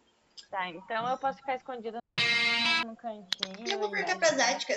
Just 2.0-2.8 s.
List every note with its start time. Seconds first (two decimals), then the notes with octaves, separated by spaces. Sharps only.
2.19 A#3
2.65 E4